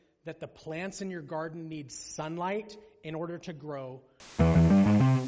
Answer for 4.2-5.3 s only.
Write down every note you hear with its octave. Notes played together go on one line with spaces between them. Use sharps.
E2 E3
E2 E3
G2 G3
G#2 G#3
C3 C4